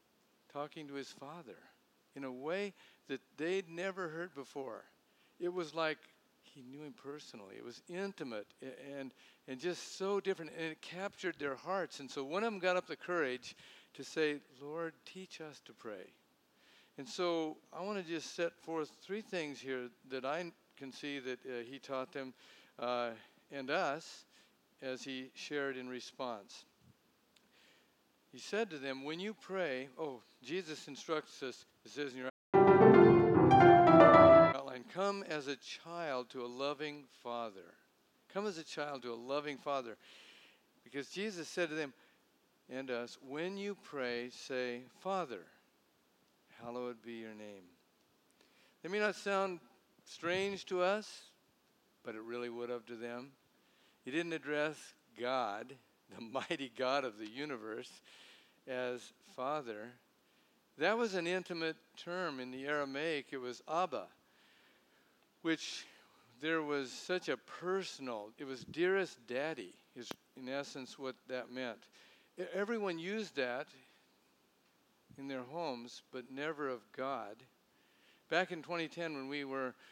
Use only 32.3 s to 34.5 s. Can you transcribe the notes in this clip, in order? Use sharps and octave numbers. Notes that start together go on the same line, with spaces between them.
G1 G3 G4
G3 G4
G2 D3 A3 A4
F4 F5
E1
D2 C3 E3
G5
G1 F4 F5
F2 E3 E4 E5
D4 D5
E2 E4 E5